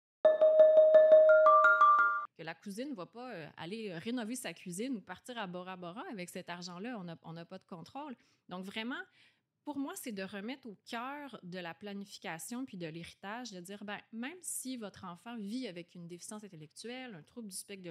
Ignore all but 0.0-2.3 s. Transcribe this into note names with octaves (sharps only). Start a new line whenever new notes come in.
D#5
D#5
D#5
D#5
D#5
D#5
F6
D6
F6
D6
F6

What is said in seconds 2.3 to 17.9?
que la cousine ne va pas euh, aller rénover sa cuisine ou partir à Bora Bora avec cet argent-là? On n'a pas de contrôle. Donc, vraiment, pour moi, c'est de remettre au cœur de la planification puis de l'héritage, de dire, ben, même si votre enfant vit avec une déficience intellectuelle, un trouble du spectre de